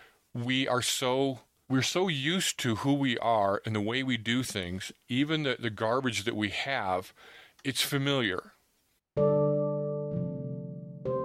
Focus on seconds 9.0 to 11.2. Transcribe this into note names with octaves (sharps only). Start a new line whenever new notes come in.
D3 G3 A4 D5
C3 F3 A3
C3 A3 G4 C5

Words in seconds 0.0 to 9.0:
we are so we're so used to who we are and the way we do things, even the, the garbage that we have, it's familiar